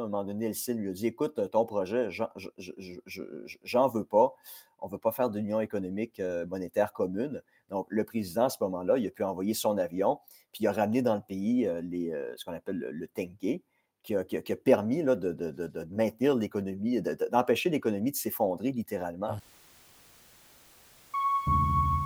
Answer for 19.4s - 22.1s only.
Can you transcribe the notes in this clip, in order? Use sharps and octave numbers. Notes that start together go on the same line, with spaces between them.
C#6
E1 C#2